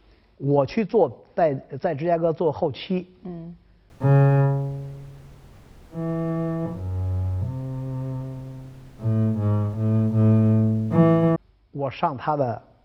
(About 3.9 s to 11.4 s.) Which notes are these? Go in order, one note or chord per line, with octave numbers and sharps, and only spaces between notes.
C#3
E3
F#2
C3
A2
G#2
A2
A2
E3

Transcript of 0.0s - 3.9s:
我去做在在芝加哥做后期，嗯，